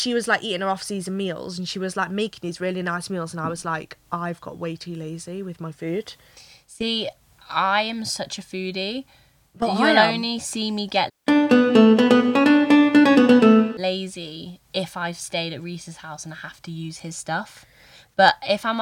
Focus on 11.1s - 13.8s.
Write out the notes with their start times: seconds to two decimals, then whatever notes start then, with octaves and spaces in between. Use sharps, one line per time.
11.28 D4
11.51 B3
11.75 A3
11.99 B3
12.11 B3
12.35 C#4
12.46 D4
12.70 D4
12.95 D4
13.05 C#4
13.17 B3
13.29 B3
13.42 A3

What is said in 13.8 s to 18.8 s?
lazy if I've stayed at Reese's house and I have to use his stuff. But if I'm